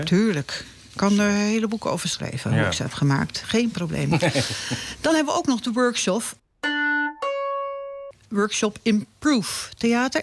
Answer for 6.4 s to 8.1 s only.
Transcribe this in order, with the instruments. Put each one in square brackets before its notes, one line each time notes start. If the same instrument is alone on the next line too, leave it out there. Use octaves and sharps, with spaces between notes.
[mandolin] D4
C#5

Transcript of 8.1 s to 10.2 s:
workshop Improve Theater.